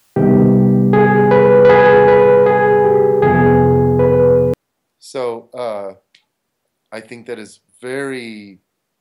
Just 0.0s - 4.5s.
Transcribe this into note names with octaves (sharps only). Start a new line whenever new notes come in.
C3 D#3 G3 B3 G4
G#4
B4
B4
G#4
B4
G#4
G4
F2 C3 F3 B3 G#4
B4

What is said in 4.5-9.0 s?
So uh, I think that is very